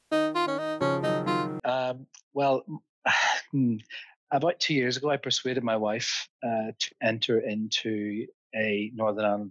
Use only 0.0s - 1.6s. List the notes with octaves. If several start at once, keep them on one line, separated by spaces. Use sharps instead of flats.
D#3 D#4
F4
D#3 C#4
D#4
C#3 F3 C#4
D#3 F#3 D#4
D#3 F#3 F4